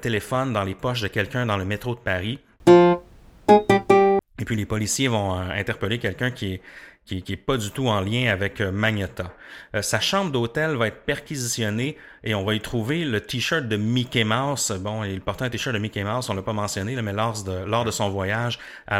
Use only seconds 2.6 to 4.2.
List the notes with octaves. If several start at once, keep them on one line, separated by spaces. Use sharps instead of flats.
F3 F4
G#3 G#4
G3 G4
G3 G4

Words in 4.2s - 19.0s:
Et puis les policiers vont euh, interpeller quelqu'un qui est qui, qui est pas du tout en lien avec euh, Magneta. Euh, sa chambre d'hôtel va être perquisitionnée et on va y trouver le t-shirt de Mickey Mouse. Bon, il portait un t-shirt de Mickey Mouse, on l'a pas mentionné, mais lors de, lors de son voyage à